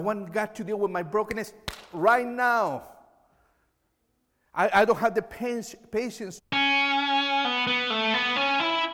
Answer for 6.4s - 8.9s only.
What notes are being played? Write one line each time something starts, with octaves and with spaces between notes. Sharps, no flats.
C#4
B3
B3
A3
B3
C#4
E4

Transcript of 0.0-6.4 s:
want God to deal with my brokenness right now. I, I don't have the patience